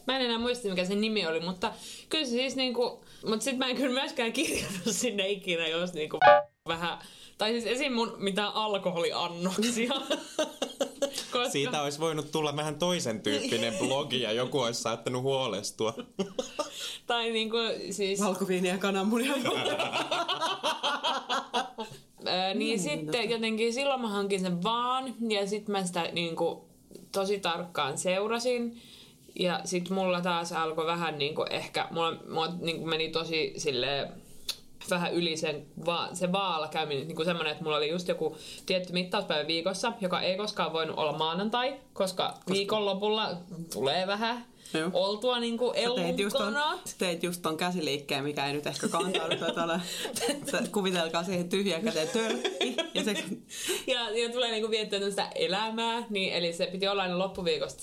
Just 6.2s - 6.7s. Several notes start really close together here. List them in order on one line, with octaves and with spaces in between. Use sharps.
F#5 G#5 D5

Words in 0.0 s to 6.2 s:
Mä en enää muista, mikä sen nimi oli, mutta kyllä se siis niinku, mutta sit mä en kyllä myöskään kirjannut sinne ikinä, jos niinku